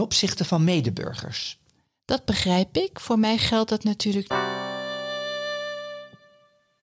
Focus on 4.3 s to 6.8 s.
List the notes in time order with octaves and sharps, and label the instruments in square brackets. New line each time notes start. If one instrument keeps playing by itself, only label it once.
[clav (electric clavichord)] C3 G3 F#4 [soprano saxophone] D5